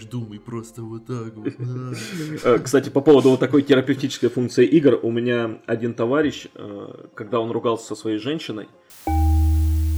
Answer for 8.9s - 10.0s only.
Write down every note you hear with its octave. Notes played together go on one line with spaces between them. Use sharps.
D#2